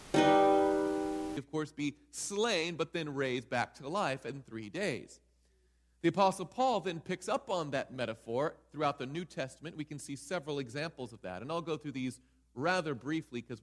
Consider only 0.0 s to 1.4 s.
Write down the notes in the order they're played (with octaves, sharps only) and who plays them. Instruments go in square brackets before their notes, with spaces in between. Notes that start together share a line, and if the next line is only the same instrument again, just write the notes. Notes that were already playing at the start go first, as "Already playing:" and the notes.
[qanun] G3 D#4 B4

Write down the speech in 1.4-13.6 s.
of course, be slain, but then raised back to life in three days. The Apostle Paul then picks up on that metaphor throughout the New Testament. We can see several examples of that. And I'll go through these rather briefly because